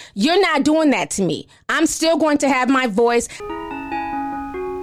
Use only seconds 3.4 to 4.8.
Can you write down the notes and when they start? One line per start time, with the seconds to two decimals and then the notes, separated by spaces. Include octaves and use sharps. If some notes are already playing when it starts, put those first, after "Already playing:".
Already playing: G#4
3.49 E4 A#5
3.71 C#4 A5
3.92 E4 G#5
4.13 C#4
4.33 C#4
4.54 F#4